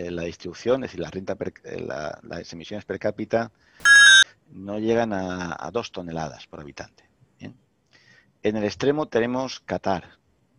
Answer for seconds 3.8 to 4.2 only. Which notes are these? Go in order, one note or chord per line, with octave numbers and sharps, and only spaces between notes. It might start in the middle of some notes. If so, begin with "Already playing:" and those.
F6 G#6
G#6
F6
G6